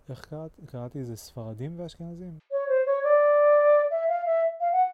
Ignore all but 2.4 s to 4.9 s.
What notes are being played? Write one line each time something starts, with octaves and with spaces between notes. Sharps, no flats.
C#5
C5
C#5
D5
E5
F5
E5
F5
F#5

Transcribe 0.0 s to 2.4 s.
איך קראת? קראתי איזה ספרדים ואשכנזים?